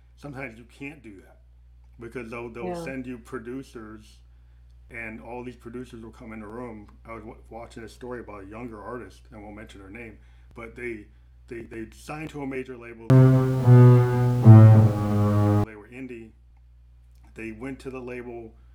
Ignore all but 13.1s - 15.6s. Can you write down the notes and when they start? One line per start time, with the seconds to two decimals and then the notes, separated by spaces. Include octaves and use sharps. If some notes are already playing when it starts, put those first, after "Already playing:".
Already playing: C3
13.61 B2
14.42 A2
14.82 G#2